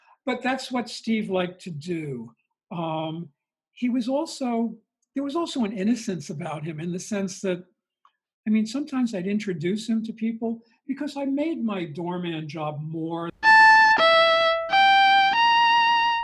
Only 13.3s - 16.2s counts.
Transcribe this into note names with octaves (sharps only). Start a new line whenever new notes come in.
A5
E5
G5
A#5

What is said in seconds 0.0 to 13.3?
But that's what Steve liked to do. Um, he was also there was also an innocence about him in the sense that I mean, sometimes I'd introduce him to people because I made my doorman job more